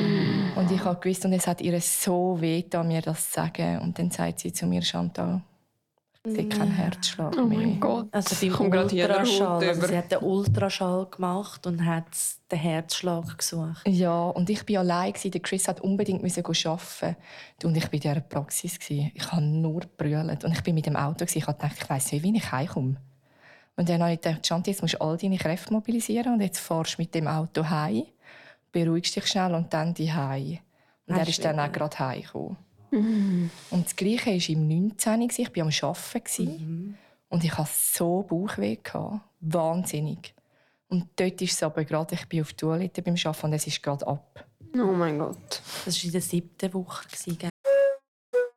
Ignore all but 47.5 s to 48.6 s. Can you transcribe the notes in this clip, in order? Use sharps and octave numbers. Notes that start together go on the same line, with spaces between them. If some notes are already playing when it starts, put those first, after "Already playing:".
C#5
B4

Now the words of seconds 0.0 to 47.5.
Und ich habe gewusst, und es hat ihr so weh, getan, mir das zu sagen. Und dann sagt sie zu mir, Chantal, ich sehe keinen Herzschlag Oh mehr. mein Gott. Also Ich beim hier Ultraschall. der Also sie hat den Ultraschall gemacht und hat den Herzschlag gesucht. Ja, und ich war allein. gewesen. Der Chris hat unbedingt müssen arbeiten. Und ich war in dieser Praxis. gewesen. Ich habe nur brüllt. Und ich bin mit dem Auto. gewesen. Ich habe gedacht, ich weiss nicht, wie ich heimkomme. Und dann habe ich gedacht, Chanti, jetzt musst du all deine Kräfte mobilisieren und jetzt fahrst du mit dem Auto heim, beruhigst dich schnell und dann die heim. Und Ah, er ist dann auch gerade heimgekommen. Und das Gleiche war im 19. gewesen. Ich war am Arbeiten. Und ich hatte so Bauchweh. gehabt. Wahnsinnig. Und dort ist es aber gerade, ich bin auf die Toilette beim Arbeiten und es ist gerade ab. Oh mein Gott. Das war in der siebten Woche, gewesen, gell?